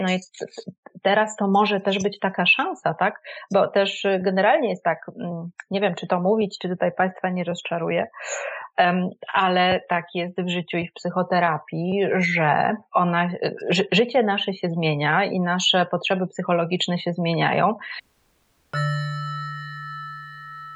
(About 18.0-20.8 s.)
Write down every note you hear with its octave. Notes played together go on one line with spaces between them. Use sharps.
D3 E6 A6 A#6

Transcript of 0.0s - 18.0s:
No i teraz to może też być taka szansa, tak? Bo też generalnie jest tak, mm, nie wiem, czy to mówić, czy tutaj Państwa nie rozczaruję, ale tak jest w życiu i w psychoterapii, że ona, życie nasze się zmienia i nasze potrzeby psychologiczne się zmieniają